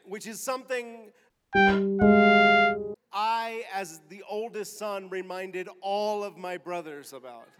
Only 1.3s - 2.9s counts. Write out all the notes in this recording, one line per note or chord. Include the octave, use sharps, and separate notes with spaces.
G3 G5
G#3 F5